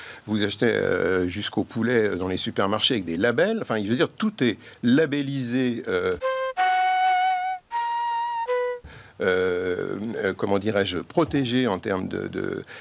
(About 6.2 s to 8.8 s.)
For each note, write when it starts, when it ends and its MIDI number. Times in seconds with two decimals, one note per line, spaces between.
6.22 6.50 72
6.57 7.53 78
7.72 8.46 82
8.47 8.73 71